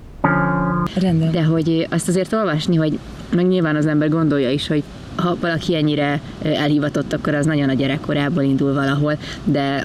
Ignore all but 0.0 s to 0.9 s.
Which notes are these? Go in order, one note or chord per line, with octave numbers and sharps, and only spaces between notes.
D3 F3 C#4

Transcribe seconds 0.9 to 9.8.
Rendben. De hogy azt azért olvasni, hogy meg nyilván az ember gondolja is, hogy ha valaki ennyire elhivatott, akkor az nagyon a gyerekkorából indul valahol, de